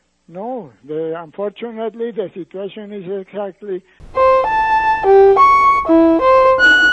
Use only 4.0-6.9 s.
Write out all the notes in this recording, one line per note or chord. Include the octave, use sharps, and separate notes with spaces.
C5
A5
G4
C#6
E4
C5
F#6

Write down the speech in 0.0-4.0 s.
No, the, unfortunately, the situation is exactly